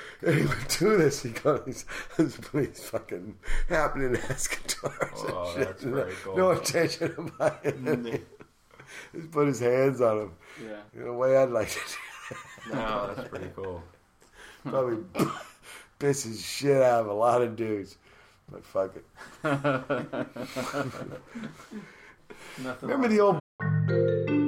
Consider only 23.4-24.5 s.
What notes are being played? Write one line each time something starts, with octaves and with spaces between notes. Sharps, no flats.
A2 D#3 G3
F4 G4 A#4 C5
A4
A3 D4 F#4